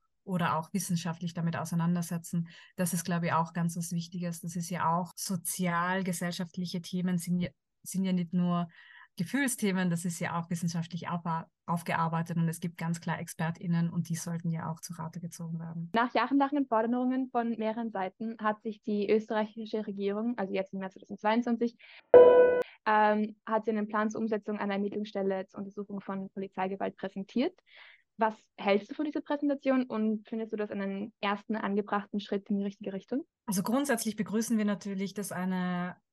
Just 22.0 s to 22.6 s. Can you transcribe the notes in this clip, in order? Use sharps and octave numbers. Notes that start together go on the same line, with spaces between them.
B4